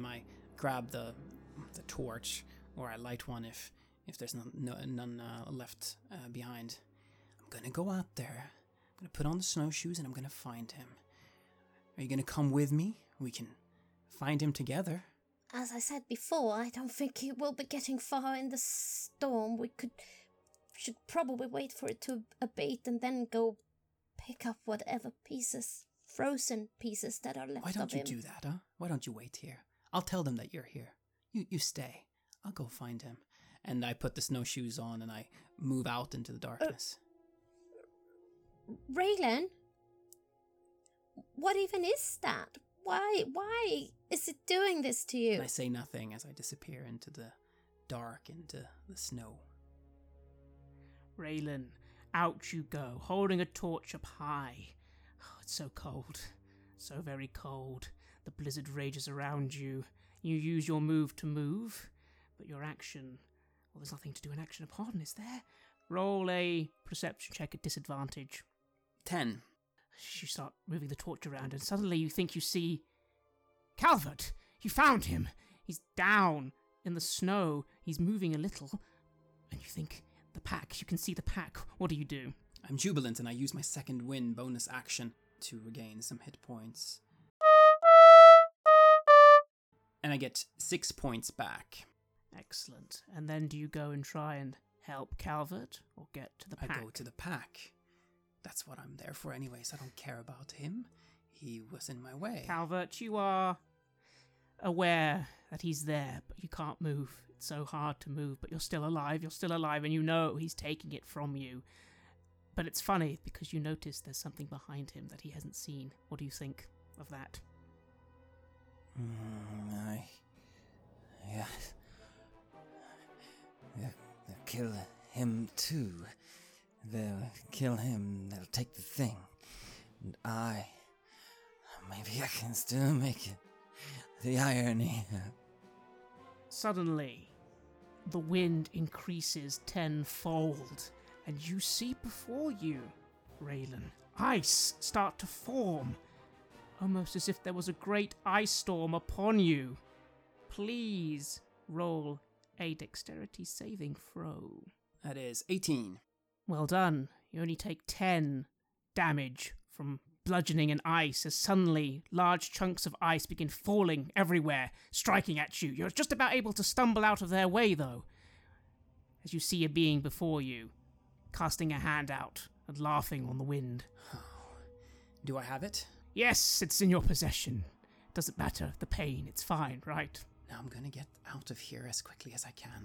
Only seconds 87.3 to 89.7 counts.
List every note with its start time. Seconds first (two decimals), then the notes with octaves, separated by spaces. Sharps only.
87.43 D#5
87.85 E5
88.67 D#5
89.08 D5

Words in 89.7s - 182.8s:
And I get six points back. Excellent. And then do you go and try and help Calvert or get to the pack? I go to the pack. That's what I'm there for, anyways. I don't care about him. He was in my way. Calvert, you are aware that he's there, but you can't move. It's so hard to move, but you're still alive. You're still alive, and you know he's taking it from you. But it's funny because you notice there's something behind him that he hasn't seen. What do you think of that? Mm, I. Yeah. They'll, they'll kill him too. They'll kill him, they'll take the thing. And I. Maybe I can still make it. The irony. Suddenly, the wind increases tenfold, and you see before you, Raylan, ice start to form, almost as if there was a great ice storm upon you. Please roll a dexterity saving throw. That is 18. Well done. You only take 10 damage from bludgeoning and ice as suddenly large chunks of ice begin falling everywhere, striking at you. You're just about able to stumble out of their way, though, as you see a being before you, casting a hand out and laughing on the wind. Do I have it? Yes, it's in your possession. Doesn't matter, the pain, it's fine, right? Now I'm gonna get out of here as quickly as I can.